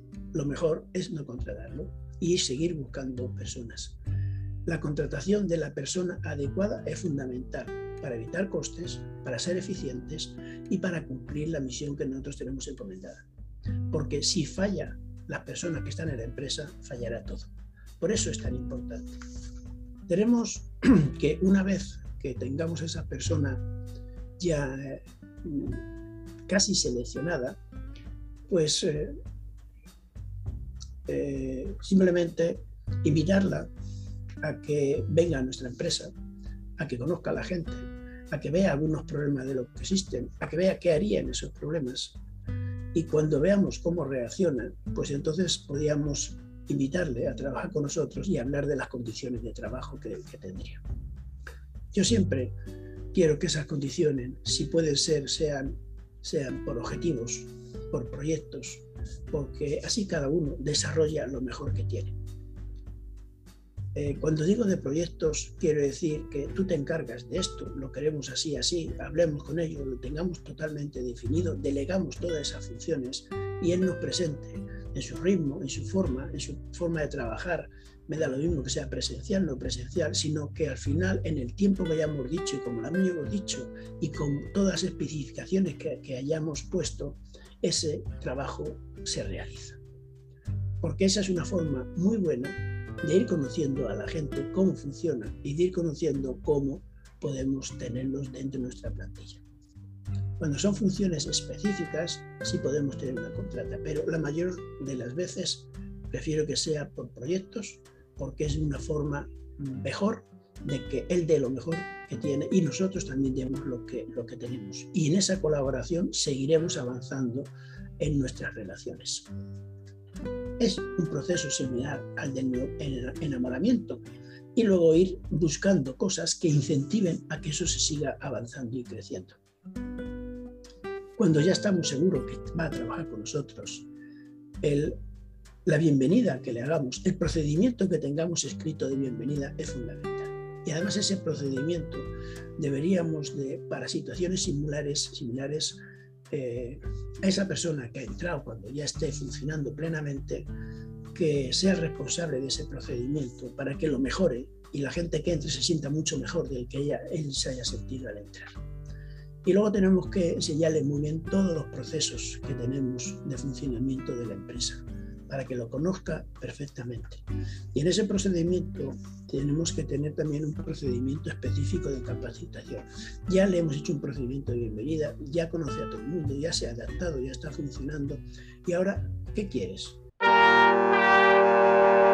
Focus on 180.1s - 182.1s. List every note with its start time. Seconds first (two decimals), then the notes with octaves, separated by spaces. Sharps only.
180.22 A#2 G3 A#4
180.91 G4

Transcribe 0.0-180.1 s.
lo mejor es no contratarlo y seguir buscando personas. La contratación de la persona adecuada es fundamental para evitar costes, para ser eficientes y para cumplir la misión que nosotros tenemos encomendada. Porque si falla las personas que están en la empresa, fallará todo. Por eso es tan importante. Tenemos que una vez que tengamos a esa persona ya eh, casi seleccionada, pues eh, eh, simplemente invitarla a que venga a nuestra empresa, a que conozca a la gente, a que vea algunos problemas de lo que existen, a que vea qué haría en esos problemas. Y cuando veamos cómo reacciona, pues entonces podríamos invitarle a trabajar con nosotros y hablar de las condiciones de trabajo que, tendría. Yo siempre quiero que esas condiciones, si pueden ser, sean, sean por objetivos, por proyectos, porque así cada uno desarrolla lo mejor que tiene. Eh, cuando digo de proyectos, quiero decir que tú te encargas de esto, lo queremos así, así, hablemos con ellos, lo tengamos totalmente definido, delegamos todas esas funciones y él nos presente en su ritmo, en su forma, en su forma de trabajar. Me da lo mismo que sea presencial, no presencial, sino que al final, en el tiempo que hayamos dicho y como lo hemos dicho y con todas las especificaciones que, que hayamos puesto, ese trabajo se realiza. Porque esa es una forma muy buena de ir conociendo a la gente cómo funciona y de ir conociendo cómo podemos tenerlos dentro de nuestra plantilla. Cuando son funciones específicas, sí podemos tener una contrata, pero la mayor de las veces prefiero que sea por proyectos porque es una forma mejor de que él dé lo mejor que tiene y nosotros también demos lo que, lo que tenemos. Y en esa colaboración seguiremos avanzando en nuestras relaciones. Es un proceso similar al del enamoramiento y luego ir buscando cosas que incentiven a que eso se siga avanzando y creciendo. Cuando ya estamos seguros que va a trabajar con nosotros, la bienvenida que le hagamos, el procedimiento que tengamos escrito de bienvenida es fundamental. Y además ese procedimiento deberíamos de, para situaciones similares, similares eh, a esa persona que ha entrado cuando ya esté funcionando plenamente, que sea responsable de ese procedimiento para que lo mejore y la gente que entre se sienta mucho mejor del que ella, él se haya sentido al entrar. Y luego tenemos que enseñarle muy bien todos los procesos que tenemos de funcionamiento de la empresa para que lo conozca perfectamente. Y en ese procedimiento tenemos que tener también un procedimiento específico de capacitación. Ya le hemos hecho un procedimiento de bienvenida, ya conoce a todo el mundo, ya se ha adaptado, ya está funcionando. Y ahora, ¿qué quieres?